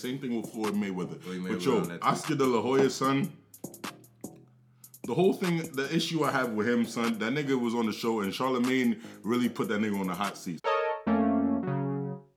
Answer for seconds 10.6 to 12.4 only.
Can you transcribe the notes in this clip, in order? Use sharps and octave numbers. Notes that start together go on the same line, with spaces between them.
A4 A#4 C#5 D#5 A5
F2 A3 A#3 C#4
C#3 F#3